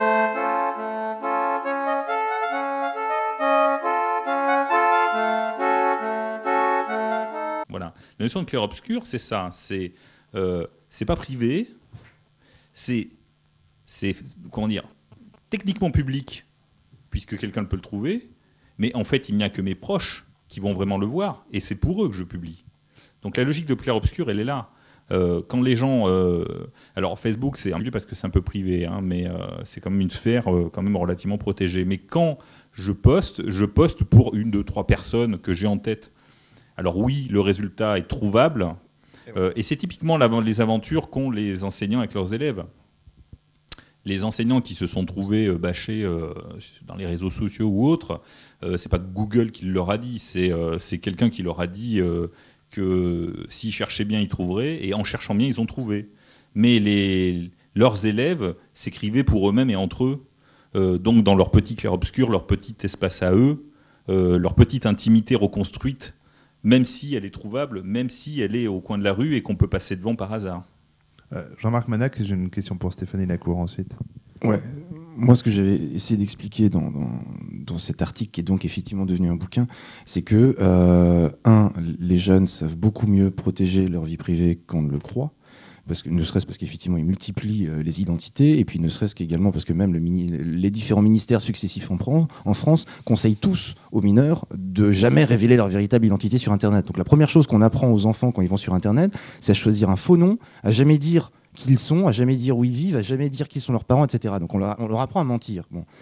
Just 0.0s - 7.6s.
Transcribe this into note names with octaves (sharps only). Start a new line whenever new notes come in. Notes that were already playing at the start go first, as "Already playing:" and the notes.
Already playing: A3 C5
C#4 F4 A4
A3
C#4 F4 A4
C#4 C#5
D#5
A4 F5
F#5
F5
C#4 F#5
F5
A4
D#5
C#4 D#5
F4 A4
C#4 F5
F#5
F4 A4 A5
F5
A3
C#4 F#4 A4
A3
C#4 F#4 A4
A3 F#5
F5
D#4 A4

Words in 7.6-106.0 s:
Voilà. La notion de clair-obscur, c'est ça. C'est euh, pas privé. C'est comment dire techniquement public puisque quelqu'un peut le trouver. Mais en fait, il n'y a que mes proches qui vont vraiment le voir, et c'est pour eux que je publie. Donc la logique de clair-obscur, elle est là. Euh, quand les gens. Euh, alors, Facebook, c'est un peu parce que c'est un peu privé, hein, mais euh, c'est quand même une sphère quand même relativement protégée. Mais quand je poste, je poste pour une, deux, trois personnes que j'ai en tête. Alors, oui, le résultat est trouvable. et c'est typiquement les aventures qu'ont les enseignants avec leurs élèves. Les enseignants qui se sont trouvés bâchés dans les réseaux sociaux ou autres, c'est pas Google qui leur a dit, c'est quelqu'un qui leur a dit que s'ils cherchaient bien, ils trouveraient, et en cherchant bien, ils ont trouvé. Mais les, leurs élèves s'écrivaient pour eux-mêmes et entre eux, euh, donc dans leur petit clair-obscur, leur petit espace à eux, euh, leur petite intimité reconstruite, même si elle est trouvable, même si elle est au coin de la rue et qu'on peut passer devant par hasard. Euh, Jean-Marc Manac, j'ai une question pour Stéphanie Lacour ensuite. Ouais, moi ce que j'avais essayé d'expliquer dans, dans cet article qui est donc effectivement devenu un bouquin, c'est que, euh, un, les jeunes savent beaucoup mieux protéger leur vie privée qu'on ne le croit parce que, ne serait-ce parce qu'effectivement ils multiplient euh, les identités, et puis ne serait-ce qu'également parce que même le les différents ministères successifs en, France conseillent tous aux mineurs de jamais révéler leur véritable identité sur Internet. Donc la première chose qu'on apprend aux enfants quand ils vont sur Internet, c'est à choisir un faux nom, à jamais dire qui ils sont, à jamais dire où ils vivent, à jamais dire qui sont leurs parents, etc. Donc on leur, apprend à mentir.